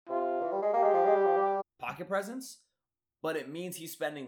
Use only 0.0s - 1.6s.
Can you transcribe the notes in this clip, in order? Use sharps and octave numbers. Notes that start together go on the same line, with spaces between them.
C3 F4
E3
G3
G#3
A#3 G4
G#3
F3
G#3
G3
F3
G3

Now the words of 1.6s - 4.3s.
pocket presence, but it means he's spending